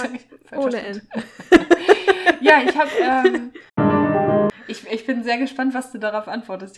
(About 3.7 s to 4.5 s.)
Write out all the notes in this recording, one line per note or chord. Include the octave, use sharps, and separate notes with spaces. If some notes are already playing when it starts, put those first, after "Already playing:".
G2 D#3 G#3 D4
D4
D#4
G4
D#3 G#3 G4